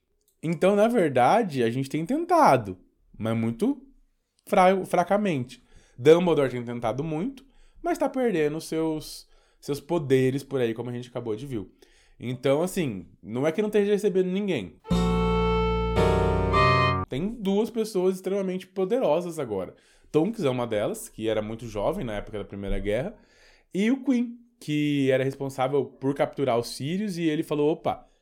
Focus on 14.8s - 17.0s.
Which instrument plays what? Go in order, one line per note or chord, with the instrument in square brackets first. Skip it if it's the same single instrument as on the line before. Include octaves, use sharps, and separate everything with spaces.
[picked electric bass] A#1 F3 [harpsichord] C4 F#4 [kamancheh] A4
[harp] F#2 [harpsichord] D#3 G3 A3
[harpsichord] G2 C3 [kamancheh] D#5 C6 [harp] D6